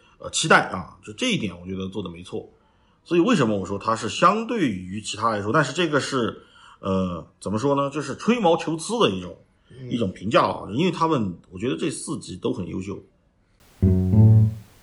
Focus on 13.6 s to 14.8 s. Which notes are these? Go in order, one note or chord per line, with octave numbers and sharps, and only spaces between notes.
F#2
A2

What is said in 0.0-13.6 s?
呃期待啊，就这一点我觉得做的没错。所以为什么我说它是相对于其他来说，但是这个是呃怎么说呢？就是吹毛求疵的一种一种评价啊，因为他们我觉得这四集都很优秀。